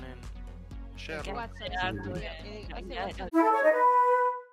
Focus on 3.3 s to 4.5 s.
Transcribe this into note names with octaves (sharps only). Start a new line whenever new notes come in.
E4
A4
C#5
D#4
B4